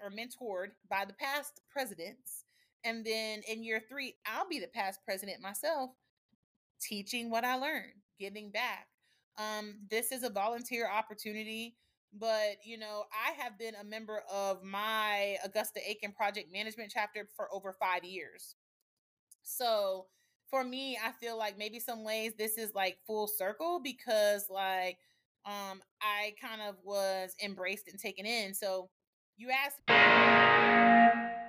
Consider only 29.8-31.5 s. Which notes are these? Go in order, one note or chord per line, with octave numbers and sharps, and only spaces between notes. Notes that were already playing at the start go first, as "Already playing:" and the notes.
A#3 G#4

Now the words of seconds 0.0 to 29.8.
or mentored by the past presidents. And then in year three, I'll be the past president myself teaching what I learned, giving back. Um, this is a volunteer opportunity, but you know, I have been a member of my Augusta Aiken Project Management chapter for over five years. So for me, I feel like maybe some ways this is like full circle because like um, I kind of was embraced and taken in. So you asked